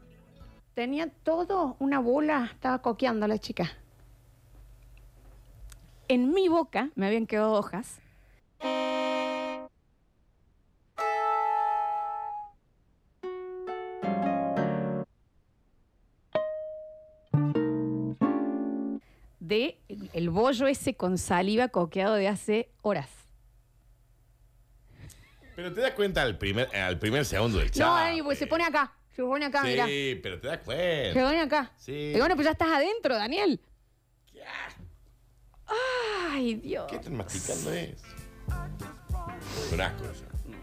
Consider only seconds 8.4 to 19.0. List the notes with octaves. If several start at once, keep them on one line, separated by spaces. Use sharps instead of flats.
C4 D#4
A4 E5 G#5
F#4
A4 F#5
G#2 F3 G3 C#4 F5
C#4 D#5
D2 D3 F#3 D4 A#4 G6
D#5 C6
D3 D4
C2 A3 D#4 A#4
A3 B3 C#4 D4 F4 G4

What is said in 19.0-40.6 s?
de el- bollo ese con saliva coqueado de hace horas. Pero te das cuenta al primer, al primer segundo del chat. No, Dani, pues se pone acá. Se pone acá, mira. Sí, pero te das Se cuenta. pone acá. Sí. Y bueno, pues ya estás adentro, Daniel. ¿Qué? Ay, Dios. ¿Qué están masticando eso? Un asco eso.